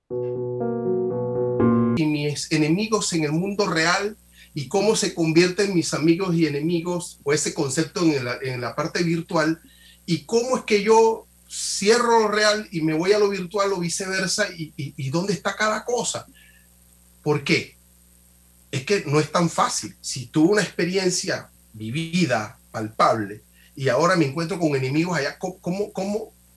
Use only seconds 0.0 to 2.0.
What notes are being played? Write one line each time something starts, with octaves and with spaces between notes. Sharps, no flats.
B2
B2
A#3
F#3
B2
B2
A#2